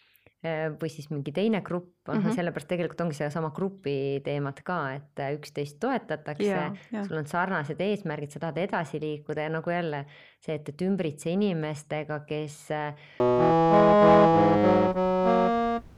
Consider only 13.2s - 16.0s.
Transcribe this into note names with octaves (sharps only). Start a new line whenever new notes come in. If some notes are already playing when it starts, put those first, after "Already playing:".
Already playing: B2
E3
G#3
E3
G#2
F#3
F#3
A#3